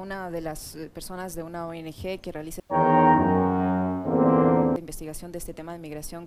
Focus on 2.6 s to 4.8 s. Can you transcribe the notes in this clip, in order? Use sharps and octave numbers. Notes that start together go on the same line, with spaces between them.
E2 D#3 C#5 G5 A#5
F#2
E2 A#2 D3 A#3 C4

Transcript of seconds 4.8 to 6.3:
investigación de este tema de migración,